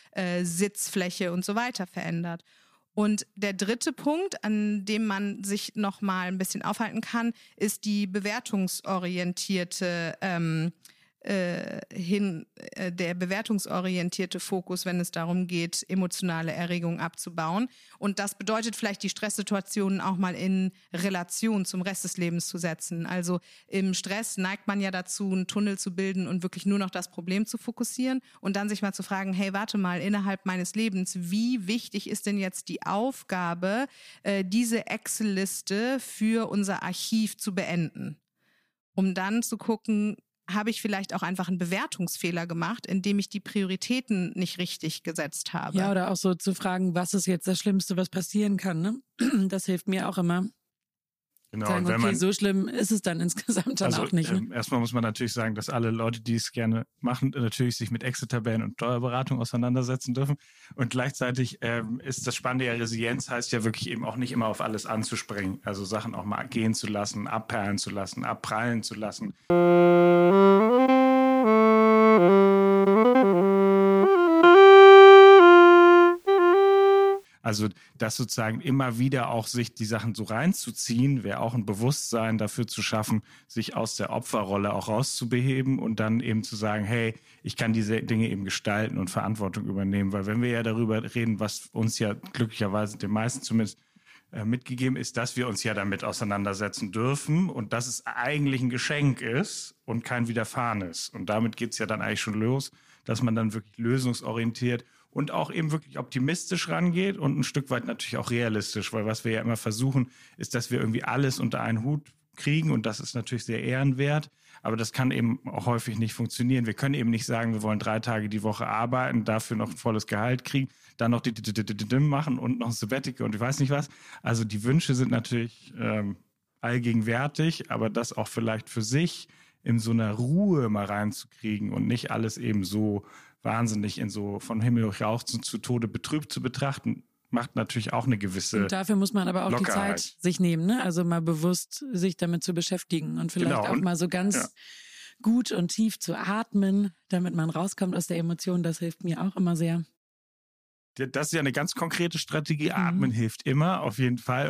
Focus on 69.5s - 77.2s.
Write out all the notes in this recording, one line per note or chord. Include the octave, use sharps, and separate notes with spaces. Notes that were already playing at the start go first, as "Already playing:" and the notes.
Already playing: F3
G3
A3
B3
C4
C4
A3
F3
G3
G3
A3
B3
C4
G3
F3
G3
G4
F4
E4
F4
G4
F4
G4
F4
G4